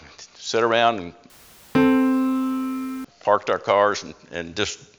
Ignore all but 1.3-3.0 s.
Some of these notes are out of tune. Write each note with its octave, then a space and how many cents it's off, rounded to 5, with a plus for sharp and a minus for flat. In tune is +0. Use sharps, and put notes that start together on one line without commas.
C4 +0 A4 +0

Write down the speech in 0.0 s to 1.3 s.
sat around and